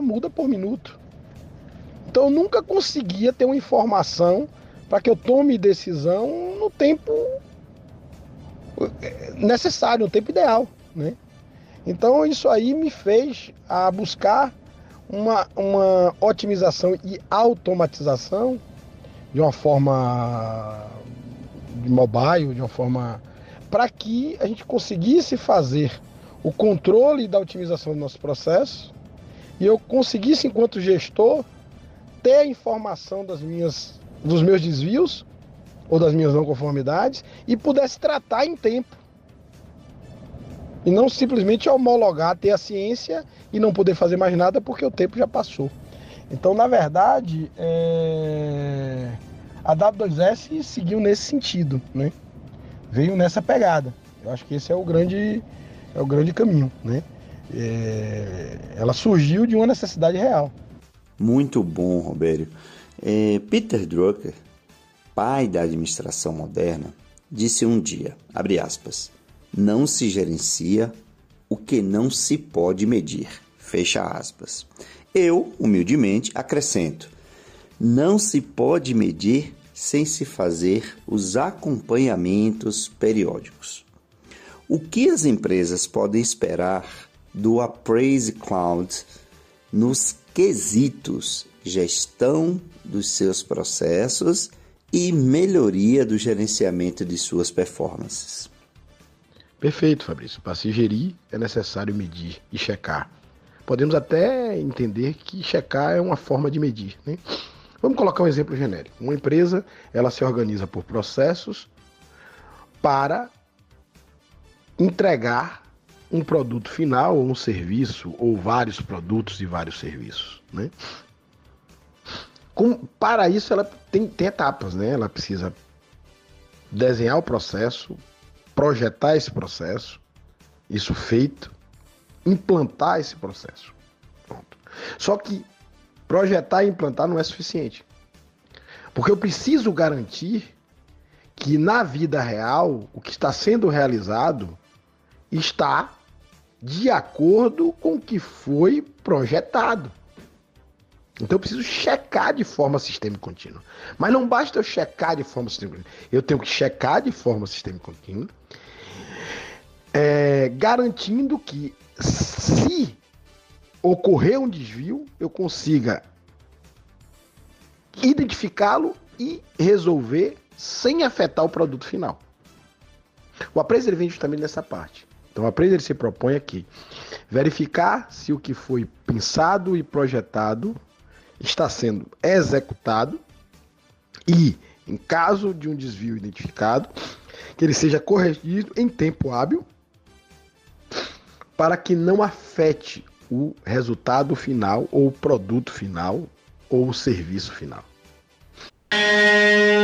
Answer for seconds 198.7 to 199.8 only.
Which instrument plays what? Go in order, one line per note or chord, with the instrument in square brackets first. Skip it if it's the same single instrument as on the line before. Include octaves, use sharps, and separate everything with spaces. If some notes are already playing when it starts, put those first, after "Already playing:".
[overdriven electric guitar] G#3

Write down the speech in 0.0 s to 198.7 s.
muda por minuto. Então eu nunca conseguia ter uma informação para que eu tome decisão no tempo é, necessário, no tempo ideal. Né? Então isso aí me fez a buscar uma, uma otimização e automatização de uma forma de mobile, de uma forma para que a gente conseguisse fazer o controle da otimização do nosso processo e eu conseguisse, enquanto gestor, ter a informação das minhas, dos meus desvios ou das minhas não conformidades e pudesse tratar em tempo e não simplesmente homologar, ter a ciência e não poder fazer mais nada porque o tempo já passou. Então, na verdade, é... a W2S seguiu nesse sentido, né? Veio nessa pegada. Eu acho que esse é o grande, é o grande caminho, né? É... Ela surgiu de uma necessidade real. Muito bom, Robério. É, Peter Drucker, pai da administração moderna, disse um dia, abre aspas, não se gerencia o que não se pode medir. Fecha aspas. Eu, humildemente, acrescento: não se pode medir sem se fazer os acompanhamentos periódicos. O que as empresas podem esperar do Appraise Cloud nos quesitos gestão dos seus processos e melhoria do gerenciamento de suas performances? Perfeito, Fabrício. Para se gerir é necessário medir e checar. Podemos até entender que checar é uma forma de medir. Né? Vamos colocar um exemplo genérico. Uma empresa ela se organiza por processos para entregar um produto final ou um serviço ou vários produtos e vários serviços, né? Com, para isso ela tem, tem etapas, né? Ela precisa desenhar o processo, projetar esse processo, isso feito, implantar esse processo. Pronto. Só que projetar e implantar não é suficiente. Porque eu preciso garantir que na vida real o que está sendo realizado está de acordo com o que foi projetado. Então eu preciso checar de forma sistêmica contínua. Mas não basta eu checar de forma sistêmica contínua. Eu tenho que checar de forma sistêmica contínua, é, garantindo que se ocorrer um desvio, eu consiga identificá-lo e resolver sem afetar o produto final. O appraisal vem justamente nessa parte. Então, o appraisal se propõe aqui verificar se o que foi pensado e projetado está sendo executado e, em caso de um desvio identificado, que ele seja corrigido em tempo hábil para que não afete o resultado final ou o produto final ou o serviço final.